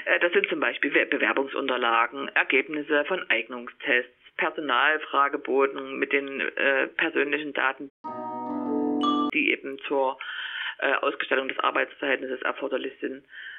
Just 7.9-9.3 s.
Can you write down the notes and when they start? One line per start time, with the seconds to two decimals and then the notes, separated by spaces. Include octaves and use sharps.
8.04 B2 D#4
8.46 D4 E4
8.66 D3
9.01 D4 D6 F#7